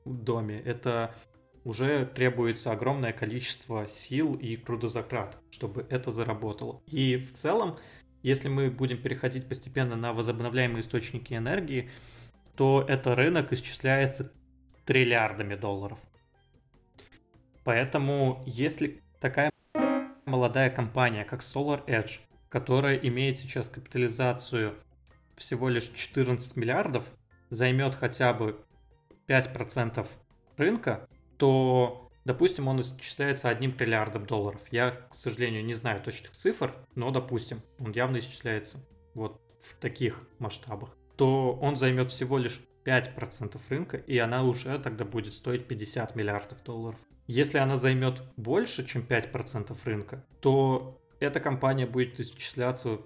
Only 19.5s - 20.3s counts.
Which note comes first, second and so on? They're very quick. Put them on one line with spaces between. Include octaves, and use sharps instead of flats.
D#4 C4 C#4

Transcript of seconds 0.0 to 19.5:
в доме, это уже требуется огромное количество сил и трудозатрат, чтобы это заработало. И в целом, если мы будем переходить постепенно на возобновляемые источники энергии, то этот рынок исчисляется триллиардами долларов. Поэтому, если такая